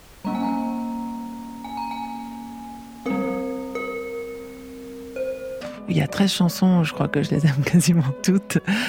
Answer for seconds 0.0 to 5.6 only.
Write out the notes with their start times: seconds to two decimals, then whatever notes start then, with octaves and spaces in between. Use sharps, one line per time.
0.25 G3 A#3 C#4 A#5
0.35 G#5
0.43 A#5
1.64 G#5
1.77 A#5
1.91 G#5
3.06 G3 C4 A#4
3.75 A#4
5.16 C5